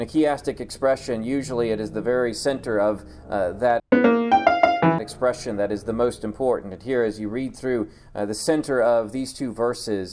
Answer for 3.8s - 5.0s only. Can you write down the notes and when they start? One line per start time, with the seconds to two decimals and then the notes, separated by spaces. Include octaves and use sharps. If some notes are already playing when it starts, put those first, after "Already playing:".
3.92 B3
4.04 A#3
4.32 G5
4.47 F5
4.63 F5
4.82 E3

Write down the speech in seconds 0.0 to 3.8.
chiastic expression, usually it is the very center of uh, that